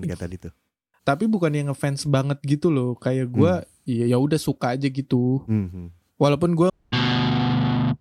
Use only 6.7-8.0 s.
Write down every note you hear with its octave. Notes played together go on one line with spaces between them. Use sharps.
D2 B2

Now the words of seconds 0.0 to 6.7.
kayak tadi tuh. tapi bukan yang ngefans banget gitu loh kayak gue ya ya udah suka aja gitu Hmm, hmm. walaupun gue